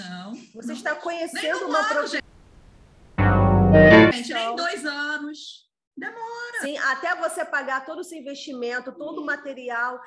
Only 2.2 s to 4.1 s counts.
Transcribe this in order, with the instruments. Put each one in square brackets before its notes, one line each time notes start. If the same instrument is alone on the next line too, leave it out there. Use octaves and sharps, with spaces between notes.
[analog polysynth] G#1 G2 F#3
[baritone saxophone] D#3 [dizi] D#5
[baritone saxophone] A2 [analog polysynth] F4 F#4 D5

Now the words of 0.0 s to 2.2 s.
Não. Você não. está conhecendo nem uma ano, profissão.